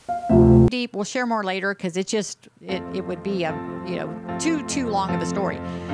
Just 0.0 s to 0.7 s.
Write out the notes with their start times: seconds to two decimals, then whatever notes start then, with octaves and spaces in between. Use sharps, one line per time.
0.09 F5
0.29 D2 C3 F3 E5